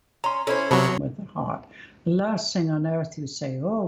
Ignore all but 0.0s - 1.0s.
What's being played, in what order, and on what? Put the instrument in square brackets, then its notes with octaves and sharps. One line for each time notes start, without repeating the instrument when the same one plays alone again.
[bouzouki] C#4 [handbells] A#5 C6
[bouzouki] C#4 E4 C5 [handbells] A4
[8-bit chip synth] C3 F#3 [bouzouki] B3 [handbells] A5 B5 C#6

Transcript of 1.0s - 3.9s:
with the heart. The last thing on earth you say, Oh